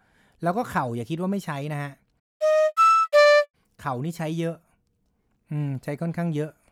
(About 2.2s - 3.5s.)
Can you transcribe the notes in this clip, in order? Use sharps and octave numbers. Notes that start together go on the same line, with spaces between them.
D#5
E6
D5